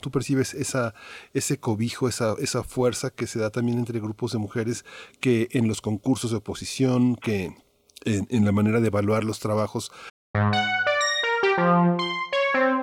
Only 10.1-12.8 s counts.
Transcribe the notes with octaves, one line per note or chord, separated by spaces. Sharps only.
G#2
F#5
D5
A#6
A#4
G4
F3
C6
C#5
C4